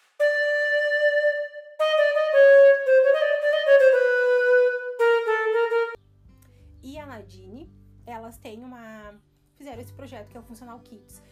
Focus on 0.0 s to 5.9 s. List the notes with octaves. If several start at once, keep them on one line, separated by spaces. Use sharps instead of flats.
D5
D#5
D5
D#5
C#5
C5
C#5
D#5
D5
D5
D#5
C#5
C5
B4
A#4
A4
A#4
A#4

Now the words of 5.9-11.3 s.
e a Nadine, elas têm uma fizeram esse projeto que é o Funcional Kids.